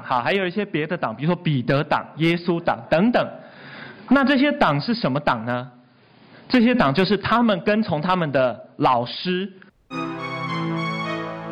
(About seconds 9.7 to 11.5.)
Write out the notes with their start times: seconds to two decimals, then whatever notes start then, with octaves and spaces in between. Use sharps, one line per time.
9.90 C3 E3 D#6
10.18 C#6
10.47 A2 E3 C6
10.75 C#6
11.04 A2 E3 D#5